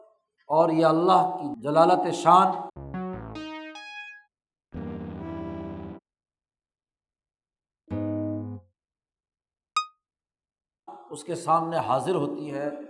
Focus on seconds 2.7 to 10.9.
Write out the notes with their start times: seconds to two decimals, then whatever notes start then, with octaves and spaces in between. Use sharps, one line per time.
2.76 C#2
2.94 F#3
3.13 A1
3.35 D#4
3.75 G#5
4.74 E2 G2 A#3
5.20 G3 E4
7.90 G#2 B3 D#4
9.76 D#6 D#7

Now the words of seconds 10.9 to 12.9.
اس کے سامنے حاضر ہوتی ہے،